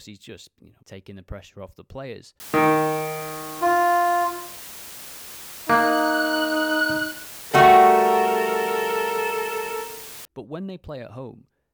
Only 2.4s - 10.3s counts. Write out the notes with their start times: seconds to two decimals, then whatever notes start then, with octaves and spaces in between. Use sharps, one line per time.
2.54 D#3
3.62 F4
5.70 A#3 D#4 F#6
7.54 G3 A3 F#4 A4 A#4